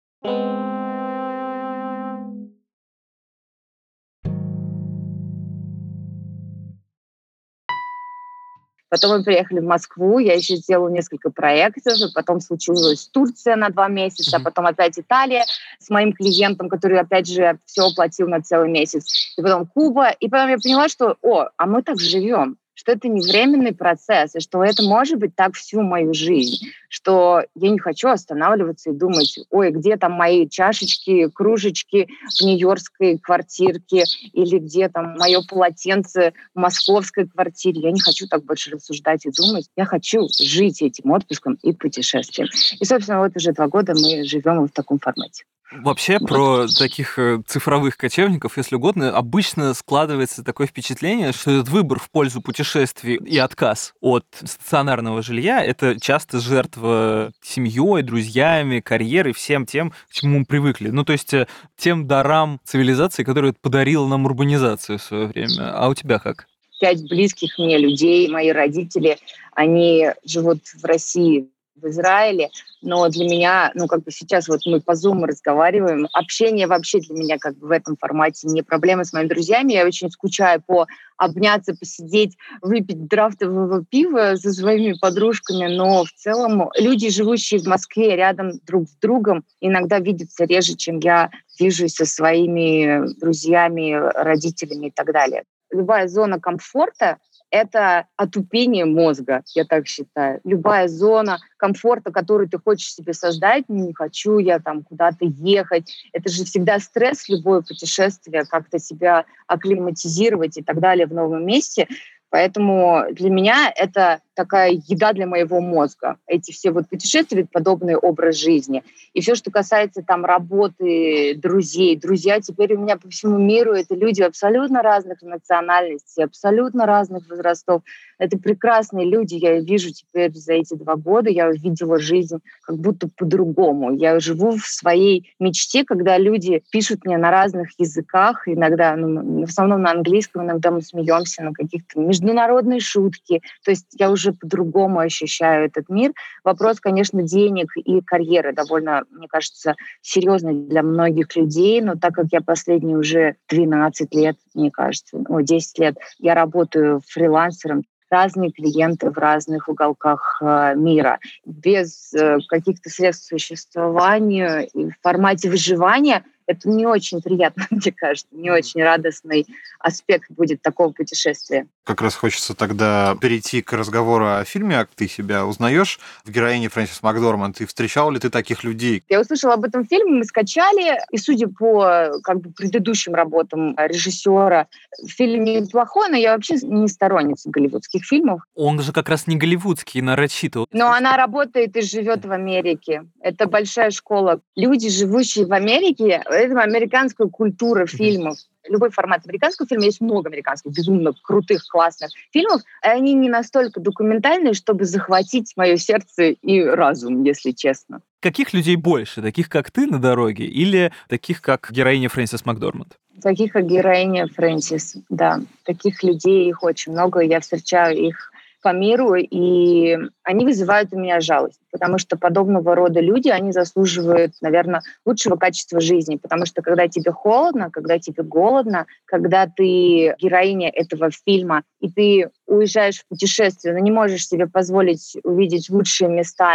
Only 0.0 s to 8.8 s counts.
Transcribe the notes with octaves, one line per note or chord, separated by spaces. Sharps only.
G#3 B3 C4
G#2 D#3 F#3
B5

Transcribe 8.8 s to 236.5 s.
Потом мы приехали в Москву, я еще сделала несколько проектов, потом случилась Турция на два месяца, потом опять Италия с моим клиентом, который, опять же, все оплатил на целый месяц. И потом Куба. И потом я поняла, что, о, а мы так живем что это не временный процесс, и что это может быть так всю мою жизнь, что я не хочу останавливаться и думать, ой, где там мои чашечки, кружечки в нью-йоркской квартирке, или где там мое полотенце в московской квартире. Я не хочу так больше рассуждать и думать. Я хочу жить этим отпуском и путешествием. И, собственно, вот уже два года мы живем в таком формате. Вообще про таких э, цифровых кочевников, если угодно, обычно складывается такое впечатление, что этот выбор в пользу путешествий и отказ от стационарного жилья– это часто жертва семьей, друзьями, карьерой, всем тем, к чему мы привыкли. Ну, то есть э, тем дарам цивилизации, которые подарила нам урбанизацию в свое время. А у тебя как? Пять близких мне людей, мои родители, они живут в России в Израиле, но для меня, ну, как бы сейчас вот мы по Zoom разговариваем, общение вообще для меня как бы в этом формате не проблема с моими друзьями, я очень скучаю по обняться, посидеть, выпить драфтового пива со своими подружками, но в целом люди, живущие в Москве рядом друг с другом, иногда видятся реже, чем я вижусь со своими друзьями, родителями и так далее. Любая зона комфорта это отупение мозга, я так считаю. Любая зона комфорта, которую ты хочешь себе создать, не хочу я там куда-то ехать. Это же всегда стресс, любое путешествие, как-то себя акклиматизировать и так далее в новом месте. Поэтому для меня это такая еда для моего мозга. Эти все вот путешествия, подобный образ жизни. И все, что касается там работы, друзей, друзья теперь у меня по всему миру это люди абсолютно разных национальностей, абсолютно разных возрастов. Это прекрасные люди, я вижу теперь за эти два года, я увидела жизнь как будто по-другому. Я живу в своей мечте, когда люди пишут мне на разных языках, иногда, ну, в основном на английском, иногда мы смеемся на каких-то международные шутки. То есть я уже по-другому ощущаю этот мир. Вопрос, конечно, денег и карьеры довольно, мне кажется, серьезный для многих людей, но так как я последние уже 12 лет, мне кажется, о, 10 лет, я работаю фрилансером, разные клиенты в разных уголках э, мира. Без э, каких-то средств существования и в формате выживания– это не очень приятно, мне кажется, не очень радостный аспект будет такого путешествия. Как раз хочется тогда перейти к разговору о фильме, как ты себя узнаешь в героине Фрэнсис Макдорманд, и встречал ли ты таких людей? Я услышала об этом фильме, мы скачали, и судя по как бы, предыдущим работам режиссера, фильм неплохой, но я вообще не сторонница голливудских фильмов. Он же как раз не голливудский, нарочито. Но она работает и живет в Америке. Это большая школа. Люди, живущие в Америке, это американская культура фильмов. Любой формат американского фильма, есть много американских, безумно крутых, классных фильмов, и они не настолько документальные, чтобы захватить мое сердце и разум, если честно. Каких людей больше? Таких, как ты на дороге или таких, как героиня Фрэнсис Макдорманд? Таких, как героиня Фрэнсис, да. Таких людей их очень много, я встречаю их по миру, и они вызывают у меня жалость, потому что подобного рода люди, они заслуживают, наверное, лучшего качества жизни, потому что когда тебе холодно, когда тебе голодно, когда ты героиня этого фильма, и ты уезжаешь в путешествие, но не можешь себе позволить увидеть лучшие места